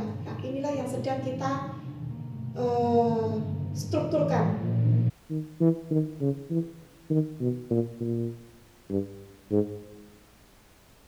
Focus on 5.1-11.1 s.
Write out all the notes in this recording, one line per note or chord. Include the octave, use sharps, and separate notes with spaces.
D#3
E3
D#3
C#3
E3
D#3
B2
A#2
A#2
G2
G#2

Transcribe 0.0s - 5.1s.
Nah inilah yang sedang kita eh, strukturkan